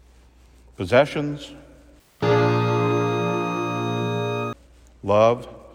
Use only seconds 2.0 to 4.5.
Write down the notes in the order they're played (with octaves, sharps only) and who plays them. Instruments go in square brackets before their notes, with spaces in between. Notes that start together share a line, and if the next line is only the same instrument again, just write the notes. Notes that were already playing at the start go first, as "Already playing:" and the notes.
[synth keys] A#2 D4 G#4 [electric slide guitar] F3 [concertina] A#3 D#6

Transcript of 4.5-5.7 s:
love,